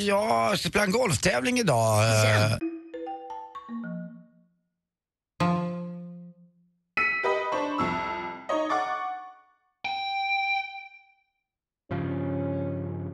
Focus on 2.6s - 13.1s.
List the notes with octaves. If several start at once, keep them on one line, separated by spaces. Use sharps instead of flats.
E4
B4
G5
A5
C#6
A#3
F3
F3
E6 B6 C#7 D#7
G4 B4 D#5 B5
D4 C5 B5 C#6
C2 F2 E6
D#4 C#5 D#5
F#5 C#6 D6 A6
G5
G2 C#3 F3 C#4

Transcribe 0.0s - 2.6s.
Ja, jag ska spela en golftävling idag. Igen?